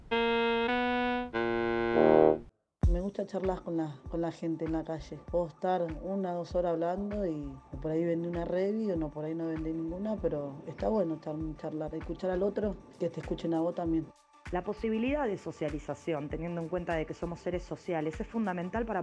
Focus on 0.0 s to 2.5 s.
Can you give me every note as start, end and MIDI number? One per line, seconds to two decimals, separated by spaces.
0.11 0.68 58
0.68 1.24 59
1.34 2.39 46
1.95 2.30 39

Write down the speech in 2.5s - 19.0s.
Me gusta charlar con la, con la gente en la calle. Puedo estar una o dos horas hablando y por ahí vendí una review, no por ahí no vendí ninguna, pero está bueno char- charlar, escuchar al otro, que te escuchen a vos también. La posibilidad de socialización, teniendo en cuenta de que somos seres sociales, es fundamental para